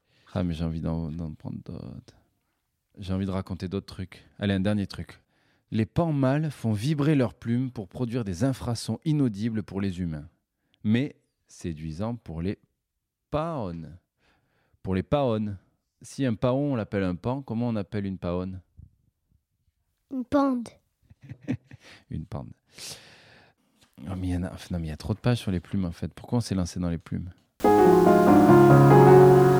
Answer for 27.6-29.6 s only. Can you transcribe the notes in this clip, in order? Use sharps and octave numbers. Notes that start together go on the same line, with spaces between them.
G#2 G#4
F#4
F3
F4
G#3 F4
G#2 D4
C#2 F4
C#3
F#3 G#4
F#4